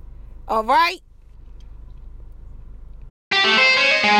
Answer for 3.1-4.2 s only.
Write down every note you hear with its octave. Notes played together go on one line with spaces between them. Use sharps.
G4
A3
C5
C#4
D#5
G#3